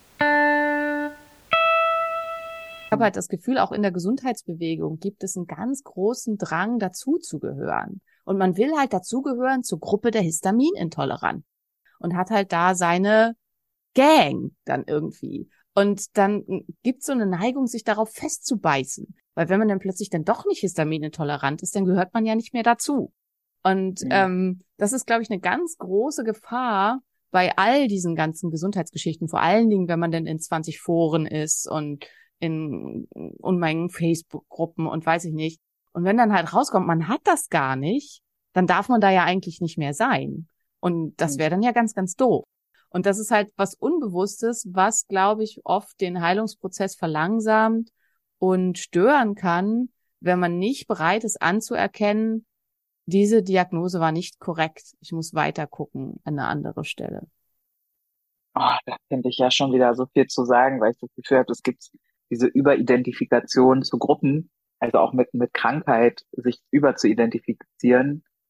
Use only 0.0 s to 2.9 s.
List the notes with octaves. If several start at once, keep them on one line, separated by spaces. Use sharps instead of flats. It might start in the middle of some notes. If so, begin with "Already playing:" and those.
D4
E5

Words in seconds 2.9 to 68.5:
habe halt das Gefühl, auch in der Gesundheitsbewegung gibt es einen ganz großen Drang, dazuzugehören. Und man will halt dazugehören zur Gruppe der Histaminintoleranten und hat halt da seine Gang dann irgendwie. Und dann gibt's so eine Neigung, sich darauf festzubeißen. Weil wenn man dann plötzlich dann doch nicht histaminintolerant ist, dann gehört man ja nicht mehr dazu. Und mhm. ähm, das ist, glaube ich, eine ganz große Gefahr bei all diesen ganzen Gesundheitsgeschichten, vor allen Dingen, wenn man denn in 20 Foren ist und in Unmengen Facebook-Gruppen und weiß ich nicht. Und wenn dann halt rauskommt, man hat das gar nicht, dann darf man da ja eigentlich nicht mehr sein. Und das hm. wäre dann ja ganz, ganz doof. Und das ist halt was Unbewusstes, was, glaube ich, oft den Heilungsprozess verlangsamt und stören kann, wenn man nicht bereit ist anzuerkennen, diese Diagnose war nicht korrekt. Ich muss weiter gucken an eine andere Stelle. Oh, da finde ich ja schon wieder so viel zu sagen, weil ich das Gefühl habe, es gibt diese Überidentifikation zu Gruppen, also auch mit, mit Krankheit, sich über zu identifizieren,